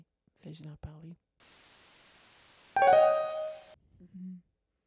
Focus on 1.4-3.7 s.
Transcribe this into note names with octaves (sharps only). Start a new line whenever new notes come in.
G5
C#5
F#5
D#5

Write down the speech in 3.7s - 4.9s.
Mhm.